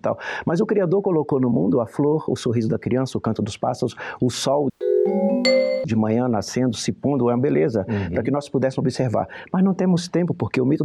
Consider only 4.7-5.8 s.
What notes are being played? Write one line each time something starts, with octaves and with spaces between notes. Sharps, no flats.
F#4 G#4 B4
G3 G#3 C#5
B3
C5 D5